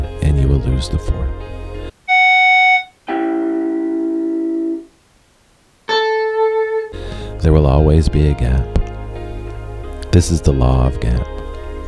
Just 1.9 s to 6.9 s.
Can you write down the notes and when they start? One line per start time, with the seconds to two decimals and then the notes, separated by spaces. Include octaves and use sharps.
2.08 F#5
3.08 C#4 E4 G4 G5
5.89 A4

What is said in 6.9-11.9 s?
There will always be a gap. This is the law of gap.